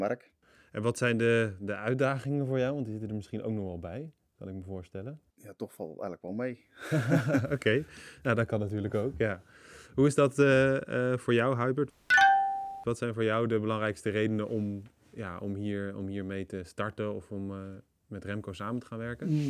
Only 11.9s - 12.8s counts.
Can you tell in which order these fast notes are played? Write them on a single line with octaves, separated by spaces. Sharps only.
F#6 A6 G5 G6